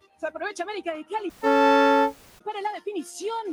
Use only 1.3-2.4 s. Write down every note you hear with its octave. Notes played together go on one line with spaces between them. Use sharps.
C#4 A4 A5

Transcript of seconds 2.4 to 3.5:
para la definición.